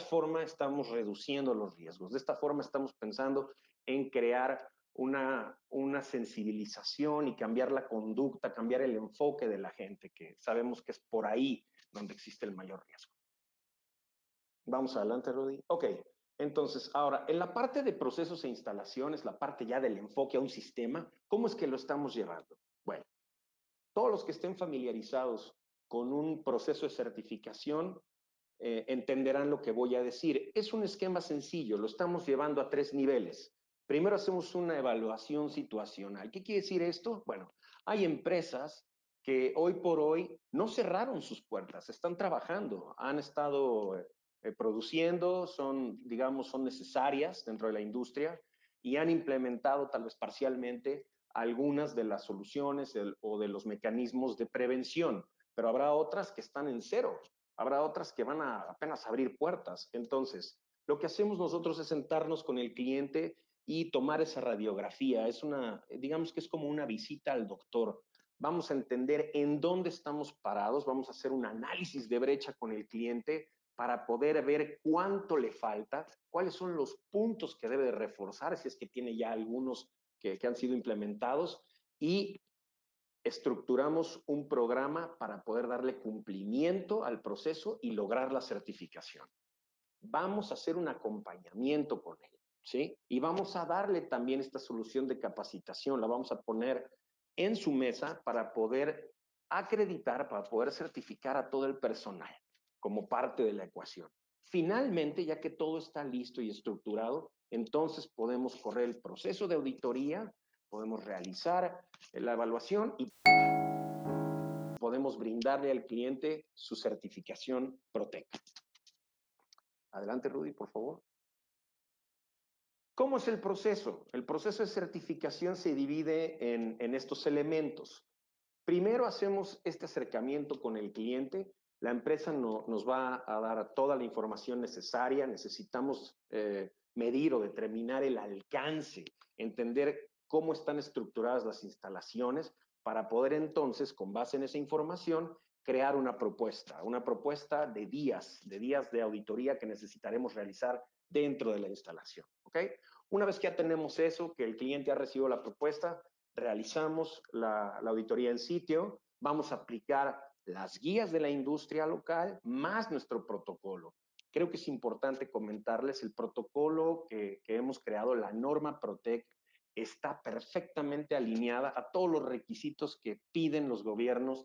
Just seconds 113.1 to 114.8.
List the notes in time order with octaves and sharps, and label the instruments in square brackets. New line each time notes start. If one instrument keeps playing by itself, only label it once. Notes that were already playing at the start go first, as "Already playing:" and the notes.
[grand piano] D#3 G#3 C#4 E4 [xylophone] F#5
[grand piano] D#3 G#3 C#4 E4